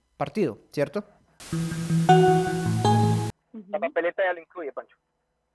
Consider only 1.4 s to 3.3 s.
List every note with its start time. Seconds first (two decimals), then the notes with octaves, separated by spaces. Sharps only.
1.53 E3
1.71 E3
1.90 E3
2.09 E3 F#4 F#5
2.28 E3
2.47 E3
2.66 A2
2.85 A2 G#4 G#5
3.03 E3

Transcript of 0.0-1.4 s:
partido, ¿cierto?